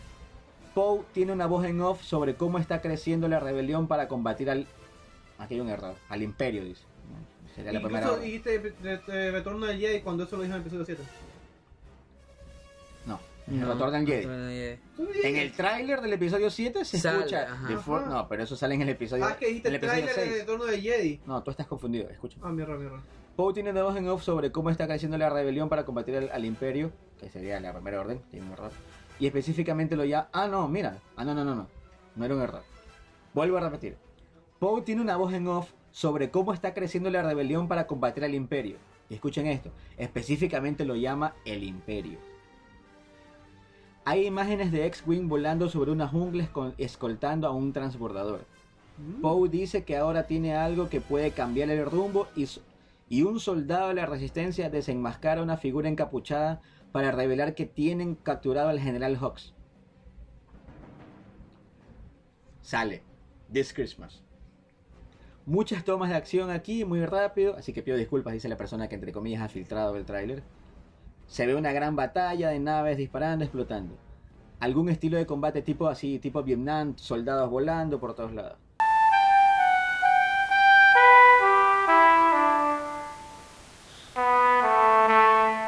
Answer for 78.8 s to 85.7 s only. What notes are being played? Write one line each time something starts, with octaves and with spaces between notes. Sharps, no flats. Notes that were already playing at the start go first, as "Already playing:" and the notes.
Already playing: A5
G5
F#5
G5
G5
B4
G4
E4
D4
B3
A3
A3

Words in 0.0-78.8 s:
Poe tiene una voz en off sobre cómo está creciendo la rebelión para combatir al... Aquí hay un error. Al imperio, dice. Sería la primera dijiste re- re- retorno del Jedi cuando eso lo dijo en el episodio 7. No, el No, retorno del Jedi. En el tráiler del episodio 7 se Sale, escucha... ajá. Ajá. No, pero eso sale en el episodio... Ah, que dijiste el el trailer del 6. retorno del Jedi. No, tú estás confundido, escucha. Ah, mi error, mi error. Poe tiene una voz en off sobre cómo está creciendo la rebelión para combatir al, al imperio, que sería la primera orden, tiene un error. Y específicamente lo ya... Ah, no, mira. Ah, no, no, no, no. No era un error. Vuelvo a repetir. Poe tiene una voz en off sobre cómo está creciendo la rebelión para combatir al imperio. Y escuchen esto, específicamente lo llama el imperio. Hay imágenes de X-Wing volando sobre una jungla escol- escoltando a un transbordador. Mm. Poe dice que ahora tiene algo que puede cambiar el rumbo y, y un soldado de la resistencia desenmascara una figura encapuchada para revelar que tienen capturado al general Hawks. Sale. This Christmas. Muchas tomas de acción aquí, muy rápido, así que pido disculpas, dice la persona que entre comillas ha filtrado el tráiler. Se ve una gran batalla de naves disparando, explotando. Algún estilo de combate tipo así, tipo Vietnam, soldados volando por todos lados.